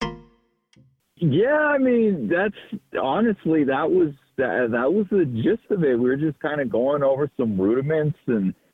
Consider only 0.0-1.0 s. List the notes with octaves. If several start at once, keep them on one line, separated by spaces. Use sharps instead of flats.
A#3 F4 B5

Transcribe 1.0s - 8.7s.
Yeah, I mean, that's honestly that was that that was the gist of it. We were just kind of going over some rudiments and